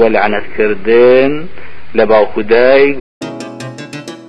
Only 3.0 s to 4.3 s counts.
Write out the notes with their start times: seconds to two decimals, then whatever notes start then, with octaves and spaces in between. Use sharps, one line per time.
3.21 B2 D#3 G#3 C#4 E4
3.40 C3
3.60 C3
3.78 D3
3.93 D3
4.08 E3